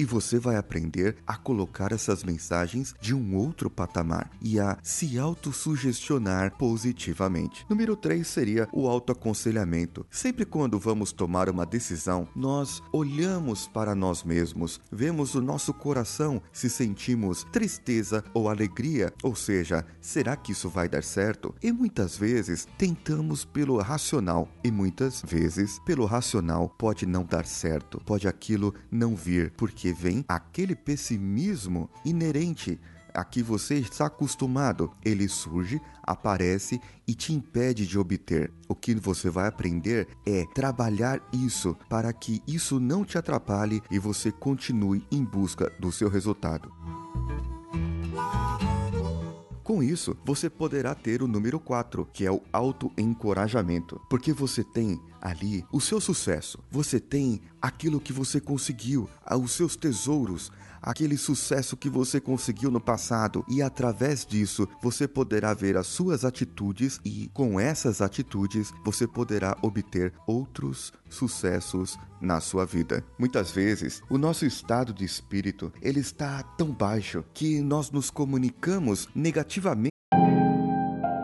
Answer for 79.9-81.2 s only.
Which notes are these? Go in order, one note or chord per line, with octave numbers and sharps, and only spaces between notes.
F2 C3 D#3 G#3 G5
F5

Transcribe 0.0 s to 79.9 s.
você vai aprender a colocar essas mensagens de um outro patamar e a se autossugestionar positivamente. Número 3 seria o autoaconselhamento. Sempre quando vamos tomar uma decisão, nós olhamos para nós mesmos, vemos o nosso coração se sentimos tristeza ou alegria, ou seja, será que isso vai dar certo? E muitas vezes tentamos pelo racional, e muitas vezes pelo racional pode não dar certo, pode aquilo não vir, porque vem aquele pessimismo inerente a que você está acostumado, ele surge, aparece e te impede de obter. O que você vai aprender é trabalhar isso para que isso não te atrapalhe e você continue em busca do seu resultado. Com isso, você poderá ter o número 4, que é o autoencorajamento, porque você tem ali o seu sucesso, você tem aquilo que você conseguiu, os seus tesouros, aquele sucesso que você conseguiu no passado, e através disso você poderá ver as suas atitudes e com essas atitudes você poderá obter outros sucessos na sua vida. Muitas vezes, o nosso estado de espírito, ele está tão baixo que nós nos comunicamos negativamente